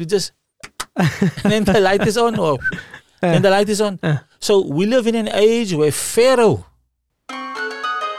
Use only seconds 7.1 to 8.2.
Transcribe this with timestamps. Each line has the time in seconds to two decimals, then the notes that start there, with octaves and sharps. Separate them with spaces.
7.29 C4 C#6
7.55 A4 F6 F#6
7.71 C#5
7.83 F#5 D#6
8.01 G#4 C5 D#5